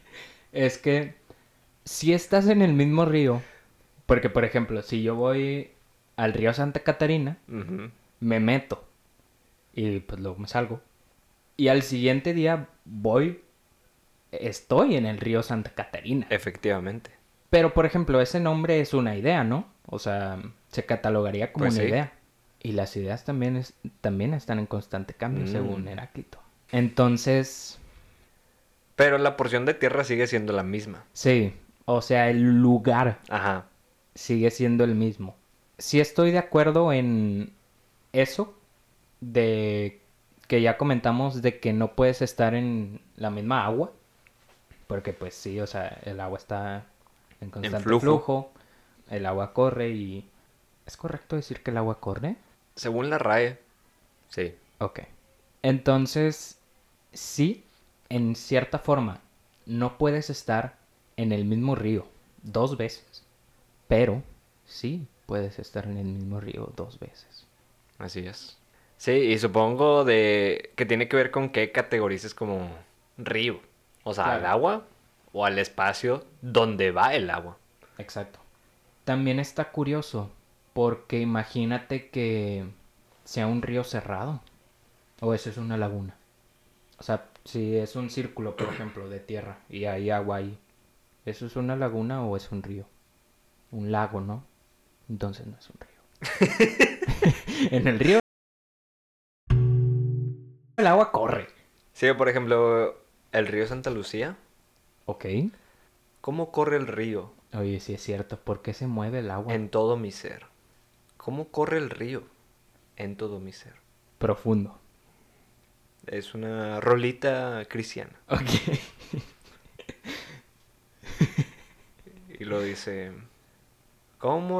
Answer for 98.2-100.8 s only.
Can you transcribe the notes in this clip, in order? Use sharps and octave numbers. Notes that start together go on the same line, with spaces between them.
B2 D3